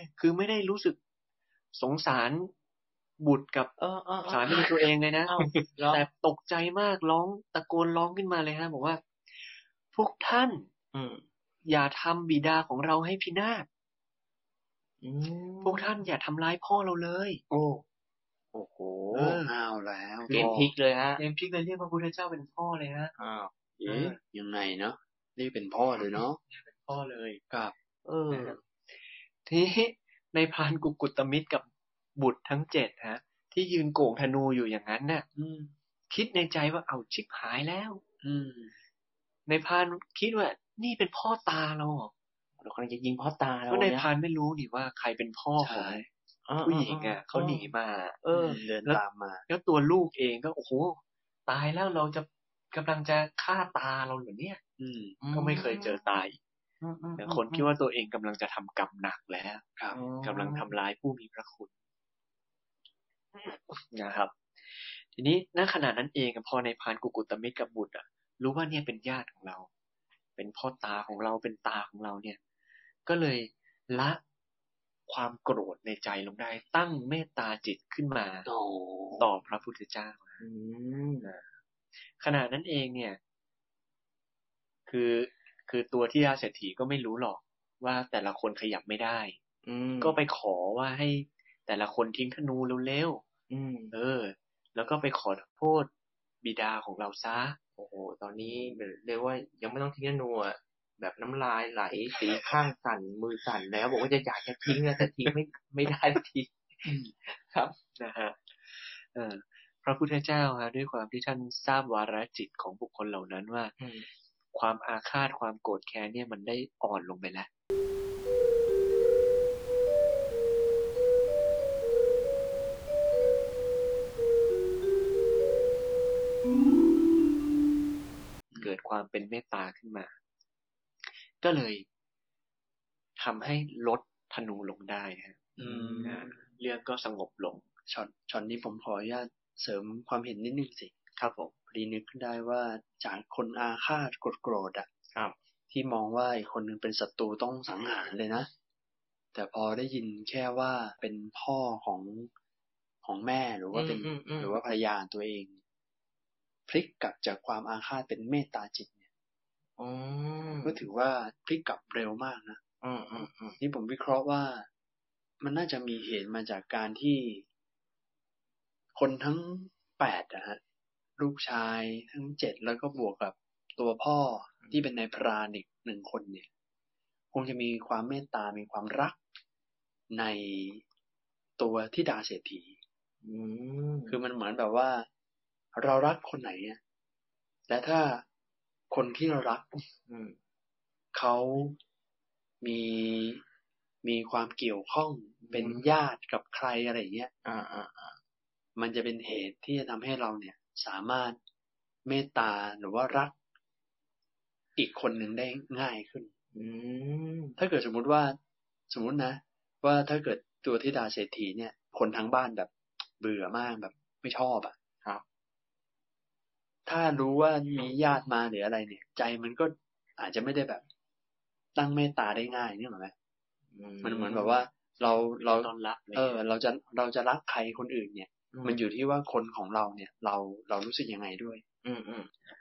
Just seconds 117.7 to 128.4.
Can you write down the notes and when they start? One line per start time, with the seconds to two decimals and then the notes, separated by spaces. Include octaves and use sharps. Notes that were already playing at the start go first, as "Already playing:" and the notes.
Already playing: G4
118.25 B4
118.37 A#4
118.68 G4
118.81 G4
118.90 A#4
119.01 B4
119.65 B4
119.87 D5
120.09 C#5
120.31 A#4
120.95 B4
121.27 D5
121.59 C#5
121.82 A#4
121.91 B4
122.24 C#5
122.88 D5
123.12 B4
123.21 C#5
123.53 B4
124.17 A#4
124.50 F#4
124.82 G4
125.04 G4
125.14 A#4
125.40 C#5
125.46 B4
125.79 B4
126.44 B3
126.52 C#4
126.59 D4
126.68 E4
126.75 F#4
126.97 E4
127.18 D4
127.40 D4